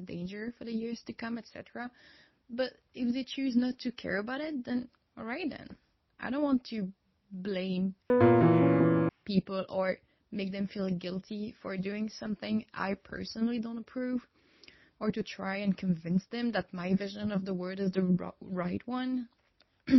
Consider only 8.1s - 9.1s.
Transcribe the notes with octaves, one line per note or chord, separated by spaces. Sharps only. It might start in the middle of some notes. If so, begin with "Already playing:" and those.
Already playing: B3
A#2
E3
C#4
E3